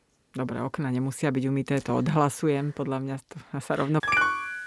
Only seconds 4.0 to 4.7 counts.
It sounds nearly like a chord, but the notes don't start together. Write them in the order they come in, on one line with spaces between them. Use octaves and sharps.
G#6 D6 D7 F#6 C#6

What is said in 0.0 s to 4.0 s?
Dobre, okna nemusia byť umité, to odhlasujem, podľa mňa to, ja sa rovno